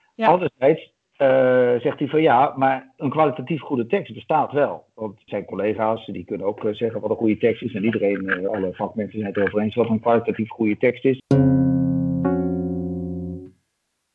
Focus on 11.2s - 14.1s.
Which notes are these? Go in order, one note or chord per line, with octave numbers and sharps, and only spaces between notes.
F2 C#3
C#4 F#4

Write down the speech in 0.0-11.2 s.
Ja. Anderzijds zegt hij van ja, maar een kwalitatief goede tekst bestaat wel. Want zijn collega's die kunnen ook uh, zeggen wat een goede tekst is. En iedereen, uh, alle vakmensen zijn het erover eens wat een kwalitatief goede tekst is